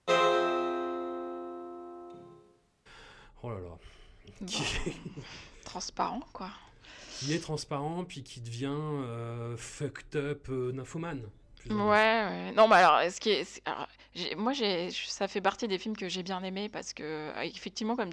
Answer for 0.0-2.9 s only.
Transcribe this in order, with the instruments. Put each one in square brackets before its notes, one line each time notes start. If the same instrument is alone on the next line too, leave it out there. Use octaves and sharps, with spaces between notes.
[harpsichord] F2 C4 G#4 C5 E5 G5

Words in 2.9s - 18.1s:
oh là là. Qui Transparent, quoi. Qui est transparent, puis qui devient euh, fucked up euh, nymphomane. Ouais, ouais. Non, mais alors, ce qui est, moi, ça fait partie des films que j'ai bien aimés parce que, euh, effectivement, comme